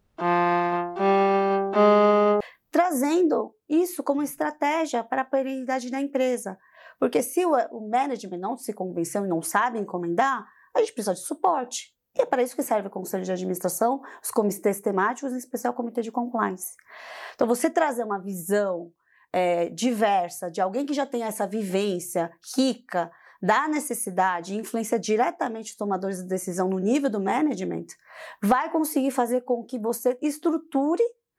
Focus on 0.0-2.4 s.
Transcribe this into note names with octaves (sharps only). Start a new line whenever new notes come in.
F3
G3
G#3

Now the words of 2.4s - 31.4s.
trazendo isso como estratégia para a perenidade da empresa. Porque se o, o management não se convenceu e não sabe encomendar, a gente precisa de suporte. E é para isso que serve o conselho de administração, os comitês temáticos, em especial o comitê de compliance. Então, você trazer uma visão é, diversa de alguém que já tem essa vivência rica da necessidade e influencia diretamente os tomadores de decisão no nível do management, vai conseguir fazer com que você estruture